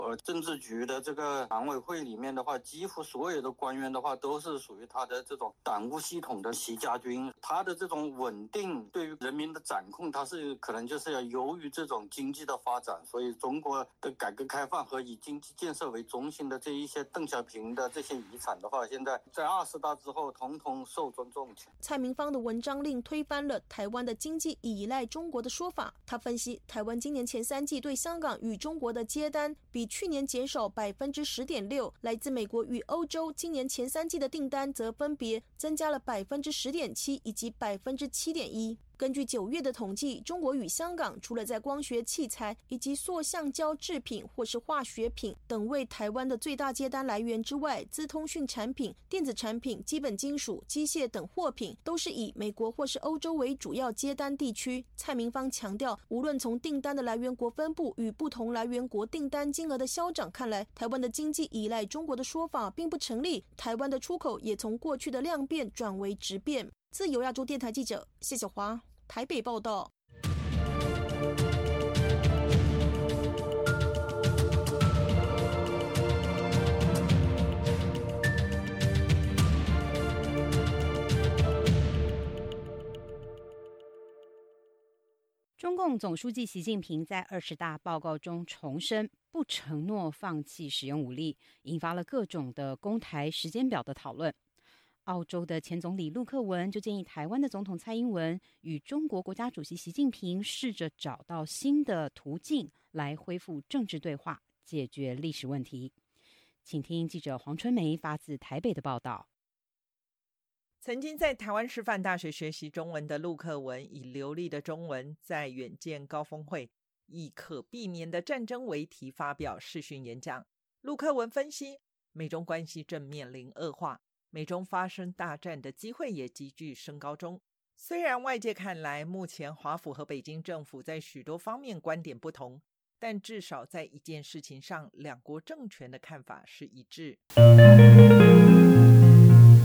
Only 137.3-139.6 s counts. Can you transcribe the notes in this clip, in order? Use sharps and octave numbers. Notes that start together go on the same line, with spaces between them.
A#2 D5
D5
G#3
A#4
G#3
A#4
A#4
F3 G#4
C4
A#2
F3
A#2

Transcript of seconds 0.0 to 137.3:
而政治局的这个常委会里面的话，几乎所有的官员的话都是属于他的这种党务系统的习家军。他的这种稳定对于人民的掌控，他是可能就是要由于这种经济的发展。所以中国的改革开放和以经济建设为中心的这一些邓小平的这些遗产的话，现在在二十大之后，统统受尊重。蔡明芳的。文章令推翻了台湾的经济依赖中国的说法。他分析，台湾今年前三季对香港与中国的接单比去年减少百分之十点六，来自美国与欧洲今年前三季的订单则分别增加了百分之十点七以及百分之七点一。根据九月的统计，中国与香港除了在光学器材以及塑橡胶制品或是化学品等为台湾的最大接单来源之外，资通讯产品、电子产品、基本金属、机械等货品都是以美国或是欧洲为主要接单地区。蔡明芳强调，无论从订单的来源国分布与不同来源国订单金额的消长看来，台湾的经济依赖中国的说法并不成立。台湾的出口也从过去的量变转为质变。自由亚洲电台记者谢小华。台北报道。中共总书记习近平在二十大报告中重申，不承诺放弃使用武力，引发了各种的攻台时间表的讨论。澳洲的前总理陆克文就建议台湾的总统蔡英文与中国国家主席习近平试着找到新的途径来恢复政治对话，解决历史问题。请听记者黄春梅发自台北的报道。曾经在台湾师范大学学习中文的陆克文，以流利的中文在远见高峰会以“可避免的战争”为题发表视讯演讲。陆克文分析，美中关系正面临恶化。美中发生大战的机会也急剧升高中。虽然外界看来，目前华府和北京政府在许多方面观点不同，但至少在一件事情上，两国政权的看法是一致。